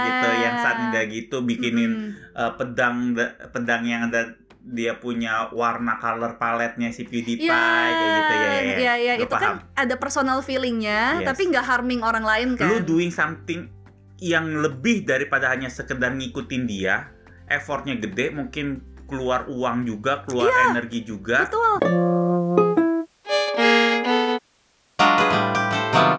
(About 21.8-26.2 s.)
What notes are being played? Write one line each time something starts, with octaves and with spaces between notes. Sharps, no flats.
F3 C#5 D5
G#4
E4
G#4 D5
A#3 G#4
B3 A4
F#3 G#3 D4 F4 F#4 A#4
G#4 B4
A2 G3
G4
A2 A4 C5
C3 D#3 F#3 G3 B3 F4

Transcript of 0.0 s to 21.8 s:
gitu yang saat dia gitu bikinin Mm-mm. eh, pedang pedang yang ada dia punya warna color paletnya si PewDiePie Ya, kayak gitu ya. ya. ya, ya, Gua itu kan ada personal feelingnya, Yes. tapi nggak harming orang lain kan. Lu doing something yang lebih daripada hanya sekedar ngikutin dia, effortnya gede, mungkin keluar uang juga, keluar Iya, energi juga betul.